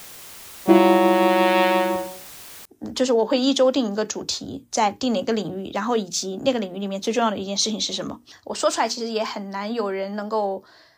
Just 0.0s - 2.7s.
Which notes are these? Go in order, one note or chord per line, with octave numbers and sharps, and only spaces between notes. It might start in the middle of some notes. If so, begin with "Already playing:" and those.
F#3 G3 E4 F4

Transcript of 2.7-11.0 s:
就是我会一周定一个主题，在定哪个领域，然后以及那个领域里面最重要的一件事情是什么。我说出来其实也很难有人能够